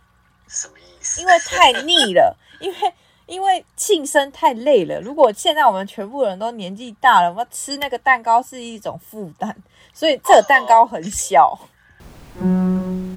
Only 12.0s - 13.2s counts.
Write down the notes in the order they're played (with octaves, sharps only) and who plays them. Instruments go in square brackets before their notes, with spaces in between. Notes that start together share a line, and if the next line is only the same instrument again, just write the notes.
[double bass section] F#3